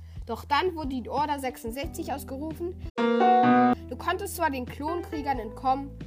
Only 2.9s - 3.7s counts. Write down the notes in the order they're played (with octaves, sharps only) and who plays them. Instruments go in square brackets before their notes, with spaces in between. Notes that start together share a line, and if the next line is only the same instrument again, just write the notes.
[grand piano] A#3 [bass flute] B4
[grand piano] F#4
B2